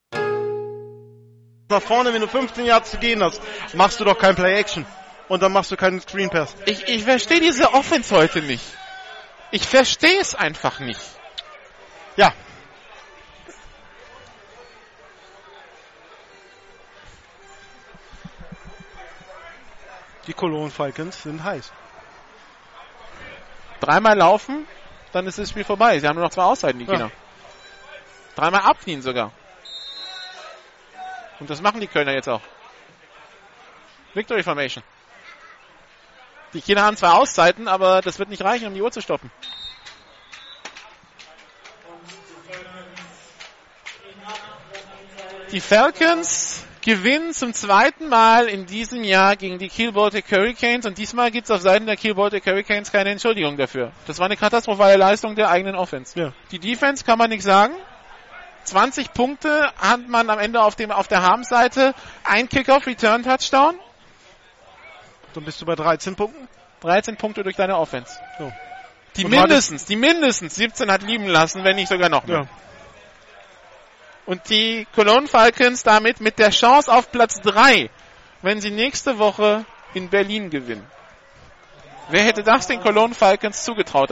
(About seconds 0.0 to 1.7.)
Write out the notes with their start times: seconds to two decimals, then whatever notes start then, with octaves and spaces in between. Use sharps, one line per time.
0.12 A#2 G#4